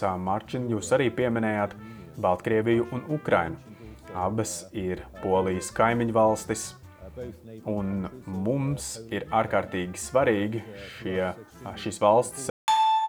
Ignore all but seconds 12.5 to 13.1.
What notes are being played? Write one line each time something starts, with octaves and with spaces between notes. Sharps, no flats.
A5